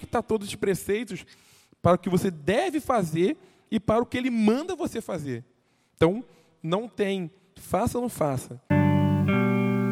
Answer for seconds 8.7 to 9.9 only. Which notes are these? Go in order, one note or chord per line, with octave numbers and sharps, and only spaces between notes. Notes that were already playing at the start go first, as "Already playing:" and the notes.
Already playing: G2 D3 F#3 D4
B2 G3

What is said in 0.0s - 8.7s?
está todos os preceitos para o que você deve fazer e para o que ele manda você fazer. Então, não tem faça ou não faça.